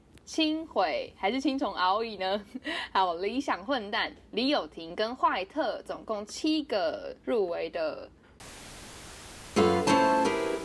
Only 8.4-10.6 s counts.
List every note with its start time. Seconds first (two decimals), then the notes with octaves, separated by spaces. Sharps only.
9.56 F#2 F4 A4 B4 F5
9.87 A3 C#4 E4 F4 C5 A5
10.25 E4 G4 G#4 A#4 B4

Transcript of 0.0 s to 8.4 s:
轻毁还是青虫敖乙呢？还有理想混蛋、李友廷跟坏特，总共七个入围的